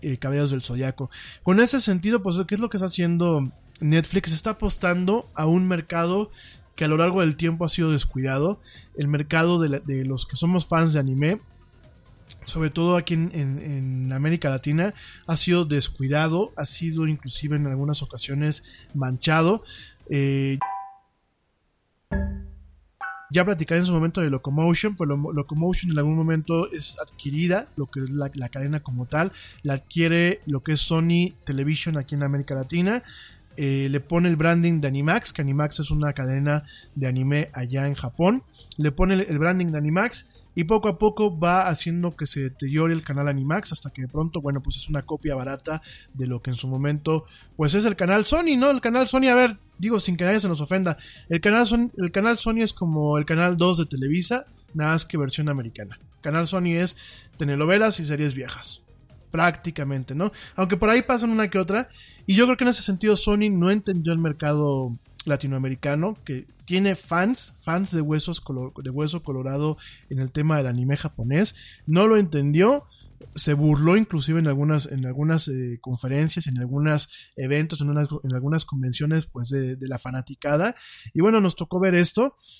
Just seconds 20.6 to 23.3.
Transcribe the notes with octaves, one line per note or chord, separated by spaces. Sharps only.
G5 A5 B5
G1 D2 G3 A5 G#6
G5 C#6 E6 F#6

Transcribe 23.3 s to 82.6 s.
ya platicaré en su momento de Locomotion, pues lo, Locomotion en algún momento es adquirida, lo que es la, la, cadena como tal, la adquiere lo que es Sony Television aquí en América Latina. Eh, le pone el branding de Animax, que Animax es una cadena de anime allá en Japón. Le pone el, branding de Animax y poco a poco va haciendo que se deteriore el canal Animax hasta que de pronto, bueno, pues es una copia barata de lo que en su momento, pues es el canal Sony, ¿no? El canal Sony, a ver, digo sin que nadie se nos ofenda, el canal el canal Sony es como el canal 2 de Televisa, nada más que versión americana. El canal Sony es telenovelas y series viejas prácticamente, ¿no? Aunque por ahí pasan una que otra. Y yo creo que en ese sentido Sony no entendió el mercado latinoamericano que tiene fans, fans de huesos de hueso colorado en el tema del anime japonés, no lo entendió, se burló inclusive en algunas, en algunas eh, conferencias, en algunos eventos, en, en algunas convenciones pues de, de la fanaticada. Y bueno, nos tocó ver esto